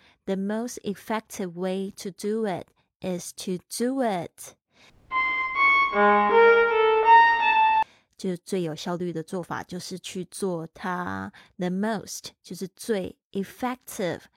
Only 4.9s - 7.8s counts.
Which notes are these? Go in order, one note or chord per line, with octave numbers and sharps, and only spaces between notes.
C6
C#6
G#3
A#4
A4
A#5
A5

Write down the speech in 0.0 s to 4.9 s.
The most effective way to do it is to do it。